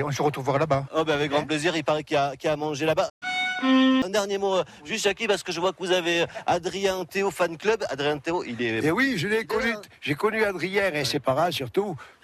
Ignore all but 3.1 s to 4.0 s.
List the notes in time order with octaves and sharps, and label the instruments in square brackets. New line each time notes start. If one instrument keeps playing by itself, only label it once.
[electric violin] F#5
C4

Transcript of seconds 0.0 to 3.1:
On se retrouvera là-bas. Oh, ben avec grand Hein plaisir, il paraît qu'il y, a, qu'il y a à manger là-bas.